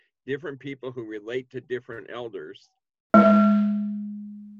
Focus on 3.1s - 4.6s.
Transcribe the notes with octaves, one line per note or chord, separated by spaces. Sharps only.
G#3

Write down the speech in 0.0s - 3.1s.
different people who relate to different elders